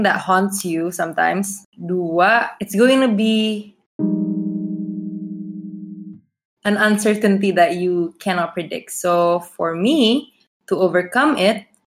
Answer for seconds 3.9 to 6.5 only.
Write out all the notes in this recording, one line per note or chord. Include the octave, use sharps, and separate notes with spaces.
F3 G3 G#3 D#4